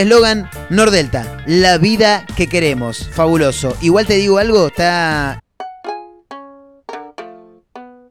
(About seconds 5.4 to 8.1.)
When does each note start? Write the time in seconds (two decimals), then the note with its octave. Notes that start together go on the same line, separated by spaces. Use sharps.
5.60 F#5
5.84 F4 G#4 G#5
6.31 C#4
6.89 D3 A#4
7.18 F3 A3
7.76 B3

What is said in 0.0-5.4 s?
eslogan Nordelta, la vida que queremos. Fabuloso. Igual te digo algo, está